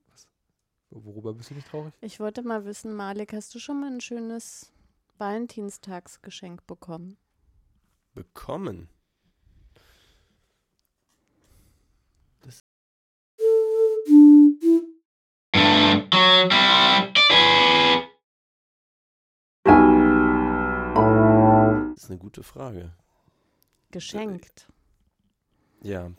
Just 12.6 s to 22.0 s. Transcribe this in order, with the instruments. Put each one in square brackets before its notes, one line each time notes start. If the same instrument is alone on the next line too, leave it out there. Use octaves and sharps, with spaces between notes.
[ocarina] A4
D4
E4
[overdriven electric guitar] G2 A3
F#3
G3 E4
D5
G#4 B4
[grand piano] B1 G3 [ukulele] F#4 G#4 G#5
[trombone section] A2 [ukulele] B5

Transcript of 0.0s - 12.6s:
was. Worüber bist du nicht traurig? Ich wollte mal wissen, Malik, hast du schon mal ein schönes Valentinstagsgeschenk bekommen? Bekommen? Das